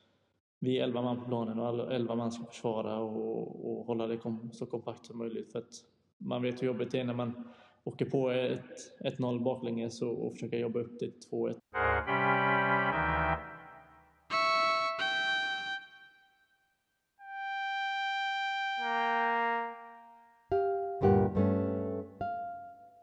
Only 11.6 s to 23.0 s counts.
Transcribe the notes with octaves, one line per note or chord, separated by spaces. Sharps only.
D2 G#2 G#4 A#4 C5 F#5
C3 G3 C#4 G4 G5 B5
D2 D#3 E3 D#4 E5 G5
E5 C#6
G5
G5
A#3
G4 F5
D2 G2 A#2 G4 A#4 F#5
G2 A3 C#4
F5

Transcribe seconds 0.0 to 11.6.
vi är elva man på planen och elva man ska försvara och, och hålla det kom, så kompakt som möjligt. För att man vet hur jobbigt det är när man åker på ett 1-0 baklänges och, och försöka jobba upp till 2-1.